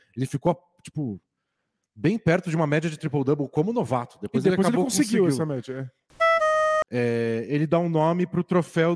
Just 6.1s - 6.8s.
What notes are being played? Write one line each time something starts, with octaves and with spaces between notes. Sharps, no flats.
E5
D#5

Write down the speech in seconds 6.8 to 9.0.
É, ele dá um nome para o troféu